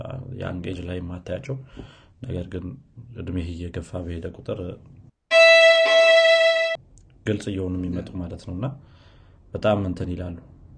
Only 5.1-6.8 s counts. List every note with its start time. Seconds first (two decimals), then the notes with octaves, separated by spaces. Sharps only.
5.31 E5
5.86 E5